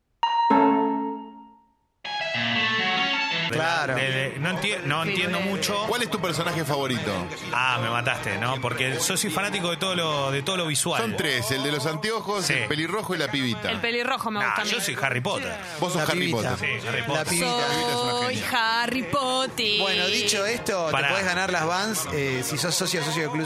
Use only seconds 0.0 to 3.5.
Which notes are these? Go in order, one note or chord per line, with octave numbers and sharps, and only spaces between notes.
A#5
A3 C#4 A4
G#5
E5
A#2
A3
F#3
C#4
A5
E3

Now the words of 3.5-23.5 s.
de la- Claro. de- de- no, enti- no entiendo mucho. ¿Cuál es tu personaje favorito? Ah, me mataste, ¿no? Porque yo soy fanático de todo lo, de todo lo visual. Son tres, el de los anteojos, Sí. el pelirrojo y la pibita. El pelirrojo me Nah, gusta yo soy Harry Potter. Vos sos La Harry pibita. Potter. Sí, Harry La Potter. pibita. es una Soy genia. Harry Potter. Bueno, dicho esto, te podés ganar las vans eh, si sos socio socio del Club